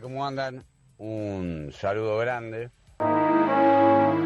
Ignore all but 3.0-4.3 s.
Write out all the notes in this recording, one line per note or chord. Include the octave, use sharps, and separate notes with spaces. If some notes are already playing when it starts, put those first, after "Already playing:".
Already playing: G#2 D#3 A#3 D#4 E4
C#4